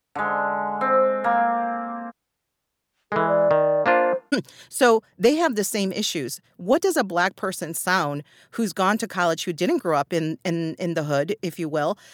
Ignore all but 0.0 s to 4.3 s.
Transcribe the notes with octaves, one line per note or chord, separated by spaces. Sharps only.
D3 G#3
C4
A#3
E3 G#3 A4
D5
D#3
A#3 D4 F4 C5